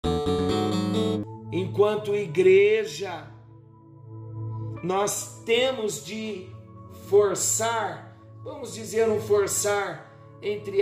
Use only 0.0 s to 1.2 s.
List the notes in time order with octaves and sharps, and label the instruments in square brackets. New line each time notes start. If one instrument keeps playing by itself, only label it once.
[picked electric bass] E2 [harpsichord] D3
[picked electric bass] F#2 [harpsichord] D3
[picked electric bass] F#2
[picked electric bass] G#2 [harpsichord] F#3
[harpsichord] F#3
A3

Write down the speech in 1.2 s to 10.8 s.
enquanto igreja, nós temos de forçar, vamos dizer um forçar, entre